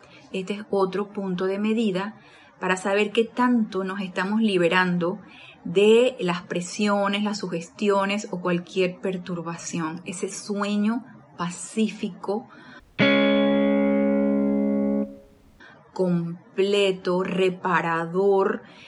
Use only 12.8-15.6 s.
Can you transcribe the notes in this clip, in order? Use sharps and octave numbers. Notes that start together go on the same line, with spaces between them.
G#3 C#4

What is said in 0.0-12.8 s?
Este es otro punto de medida para saber qué tanto nos estamos liberando de las presiones, las sugestiones o cualquier perturbación. Ese sueño pacífico,